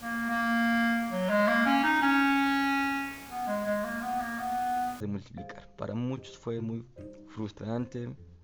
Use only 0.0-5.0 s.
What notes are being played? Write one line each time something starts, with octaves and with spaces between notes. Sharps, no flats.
A#3
A#3
F#3
G#3
A#3
C#4
D#4
C#4
B3
G#3
G#3
A#3
B3
A#3
B3